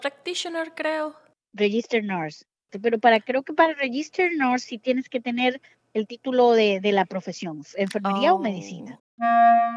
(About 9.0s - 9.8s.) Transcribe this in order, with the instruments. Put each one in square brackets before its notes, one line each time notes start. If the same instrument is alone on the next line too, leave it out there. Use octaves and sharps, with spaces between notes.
[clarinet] A#3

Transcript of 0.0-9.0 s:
practitioner, creo. Register nurse. Pero para creo que para register nurse sí tienes que tener el título de, de la profesión, enfermería o medicina.